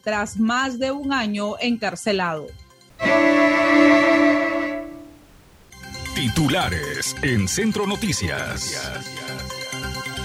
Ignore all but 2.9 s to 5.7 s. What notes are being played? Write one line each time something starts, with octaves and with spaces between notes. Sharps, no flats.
D4 E4 C#5 E5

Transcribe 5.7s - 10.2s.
Titulares en Centro Noticias.